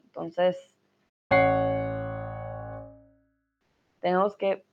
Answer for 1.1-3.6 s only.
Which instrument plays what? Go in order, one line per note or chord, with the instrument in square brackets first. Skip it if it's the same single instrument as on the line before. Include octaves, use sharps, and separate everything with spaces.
[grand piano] A1 C#5 F#5 C7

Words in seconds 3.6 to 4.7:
tenemos que